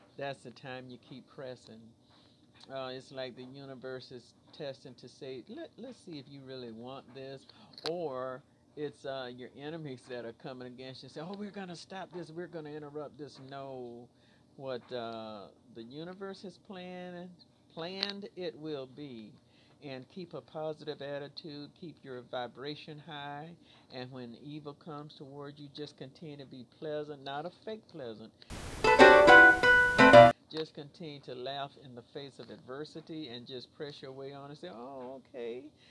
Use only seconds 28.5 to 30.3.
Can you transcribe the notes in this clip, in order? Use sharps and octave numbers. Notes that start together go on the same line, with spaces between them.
A4 B4
D4 F#4 G4 A4 C5 C#5
E4 F4 B4 F#5
B4
A3 C4 B4
B2 E4 D5 F5